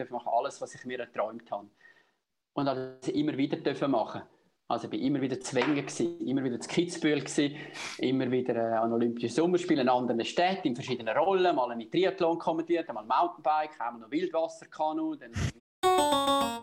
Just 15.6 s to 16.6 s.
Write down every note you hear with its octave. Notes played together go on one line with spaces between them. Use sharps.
F#4
D4
C#4
C#4
A#3